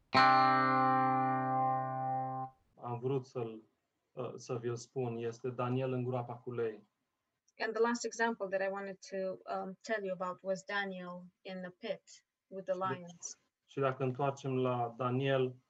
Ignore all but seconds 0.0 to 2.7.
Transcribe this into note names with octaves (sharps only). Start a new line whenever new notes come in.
C3 C4 D4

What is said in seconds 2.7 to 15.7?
am vrut să-l, uh, să vi-l spun este Daniel în groapa cu lei. and the last example that I wanted to um, tell you about was Daniel in the pit with the lions. Și dacă întoarcem la Daniel